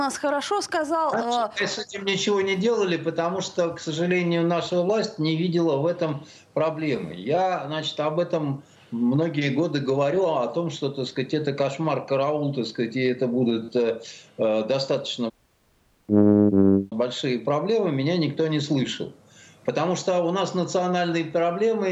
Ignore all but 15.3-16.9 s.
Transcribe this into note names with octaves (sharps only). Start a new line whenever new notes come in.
G#2
G2